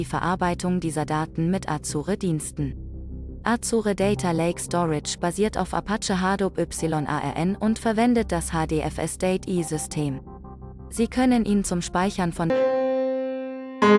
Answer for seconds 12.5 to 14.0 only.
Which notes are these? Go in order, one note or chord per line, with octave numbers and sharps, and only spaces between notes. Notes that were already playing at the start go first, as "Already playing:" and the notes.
Already playing: C4
G#3